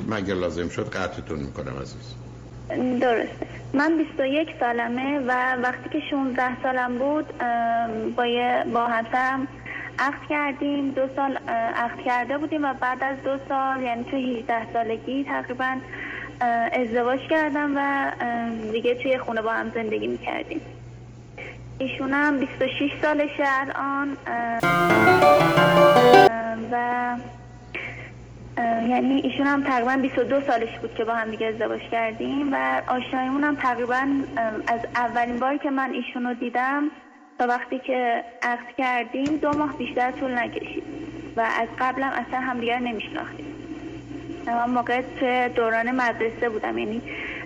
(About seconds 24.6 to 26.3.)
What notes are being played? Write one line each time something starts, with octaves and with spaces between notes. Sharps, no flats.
F3
A2
F#4
D5
E3
F3
D5
B3
G4